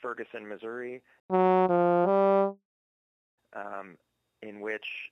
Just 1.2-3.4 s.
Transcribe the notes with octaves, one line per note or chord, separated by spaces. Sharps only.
F#3
F3
G3